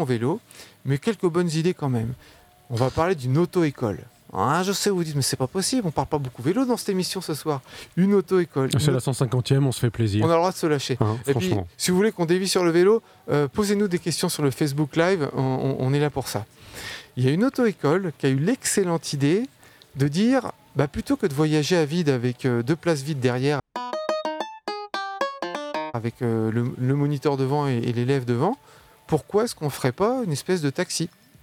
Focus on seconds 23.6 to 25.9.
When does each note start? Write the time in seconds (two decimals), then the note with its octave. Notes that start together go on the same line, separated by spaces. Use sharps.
23.76 B3
23.93 D#5
24.09 D#5
24.25 D#4
24.40 A5
24.68 G#4
24.94 G4
25.21 C#5
25.42 F3
25.55 D4
25.74 D#3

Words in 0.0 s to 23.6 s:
vélo, mais quelques bonnes idées quand même. On va parler d'une auto-école. Ah, je sais, vous dites, mais c'est pas possible, on parle pas beaucoup vélo dans cette émission ce soir. Une auto-école. C'est la 150e, on se fait plaisir. On a le droit de se lâcher. Hein, Et puis, si vous voulez qu'on dévie sur le vélo, euh, posez-nous des questions sur le Facebook Live, on- on est là pour ça. Il y a une auto-école qui a eu l'excellente idée de dire, bah, plutôt que de voyager à vide avec euh, deux places vides derrière,